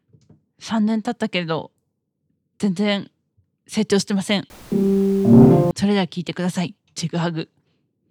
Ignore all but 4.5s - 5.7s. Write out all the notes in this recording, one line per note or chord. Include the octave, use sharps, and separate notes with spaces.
G3
A#2
C3
D3
F3